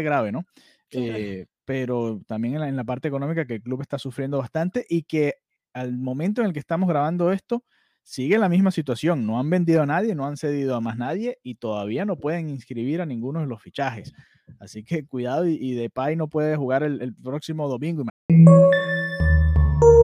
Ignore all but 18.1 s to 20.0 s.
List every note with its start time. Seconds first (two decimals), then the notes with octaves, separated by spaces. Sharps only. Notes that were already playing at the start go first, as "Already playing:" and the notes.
18.30 E3
18.47 C#5
18.73 A6
19.20 D#2
19.56 D2
19.82 A#4